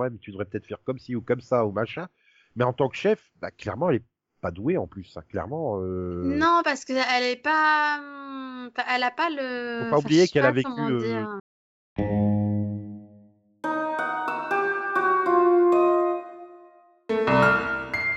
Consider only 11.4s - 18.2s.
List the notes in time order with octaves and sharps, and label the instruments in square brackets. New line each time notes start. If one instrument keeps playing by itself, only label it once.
[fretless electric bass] G#2
[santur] D#4
F#5
E6
G4
F#4
F4
D#5
[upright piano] A3
C2
F6
C7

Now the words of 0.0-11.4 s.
ouais, mais tu devrais peut-être faire comme ci ou comme ça, ou machin. Mais en tant que chef, bah, clairement, elle est pas douée, en plus, ça. Clairement, euh... Non, parce qu'elle est pas. Elle a pas le. Faut pas enfin, oublier qu'elle a vécu euh, dire.